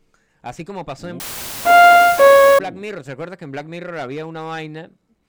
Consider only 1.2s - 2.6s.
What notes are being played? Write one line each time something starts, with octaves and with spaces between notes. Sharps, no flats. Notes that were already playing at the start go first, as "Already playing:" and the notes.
F5
C#5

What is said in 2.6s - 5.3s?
Black Mirror. ¿Se acuerda que en Black Mirror había una vaina?